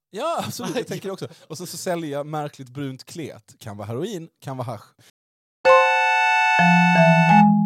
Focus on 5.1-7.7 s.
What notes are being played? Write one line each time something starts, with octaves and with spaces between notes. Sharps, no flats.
C5 F#5 A5 C6
F3
E3 E5
G#3 G#5